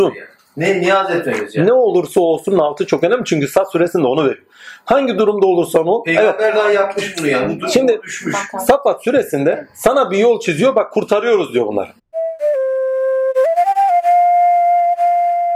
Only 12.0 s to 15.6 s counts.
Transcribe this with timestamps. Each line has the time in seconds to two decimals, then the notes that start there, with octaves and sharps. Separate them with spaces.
12.14 E5
12.41 D5
12.55 C5
13.35 C5
13.45 E5
13.56 F5
13.65 G5
13.76 G5
13.89 F5
14.03 F5
14.97 F5